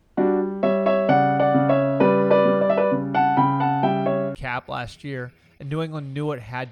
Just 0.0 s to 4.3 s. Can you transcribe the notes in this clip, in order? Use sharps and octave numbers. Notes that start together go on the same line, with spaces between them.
G3 D4 F#4
G3 C#5 E5
C#5 E5
C#3 D5 F#5
D5 F#5
C#3
C#5 E5
G3 B4 D5
B4 D5
G3
D5
E5
B4 D5
C#3
F#5 A5
C#3 G5 B5
F#5 A5
G3 E5 G5
C#5 E5